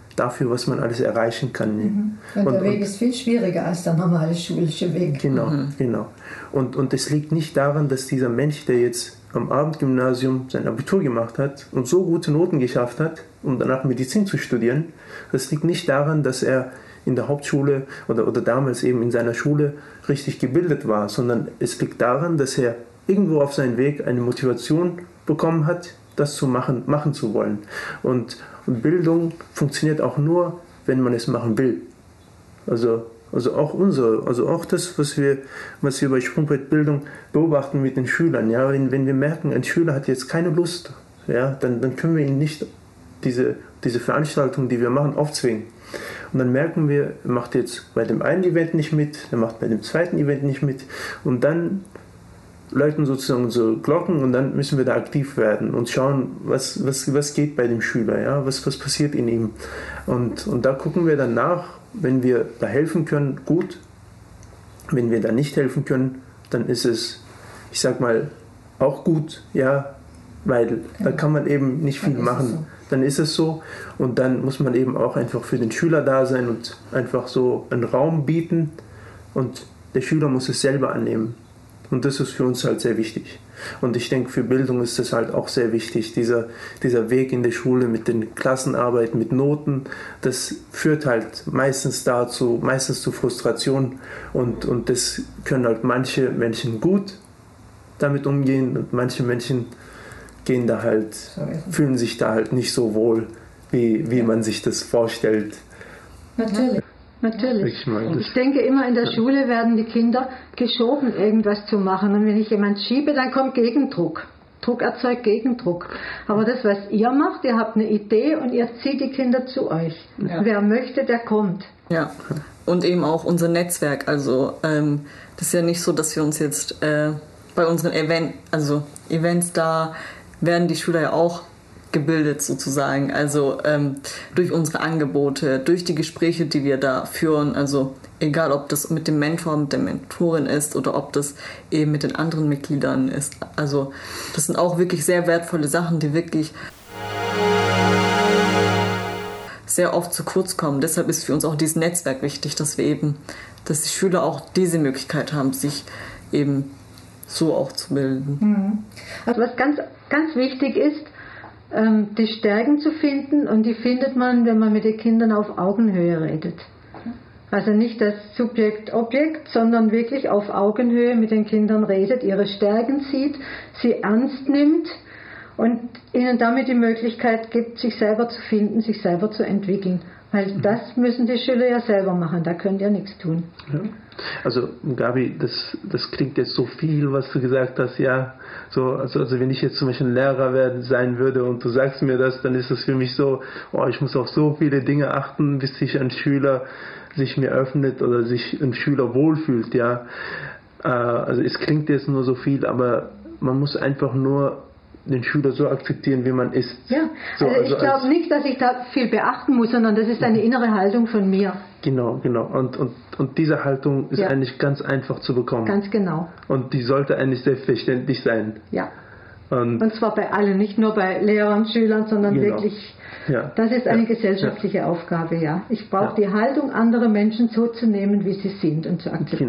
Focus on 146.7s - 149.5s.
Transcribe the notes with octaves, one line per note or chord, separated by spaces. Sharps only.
G#2 F#3 G#4 A#4 F5 F#6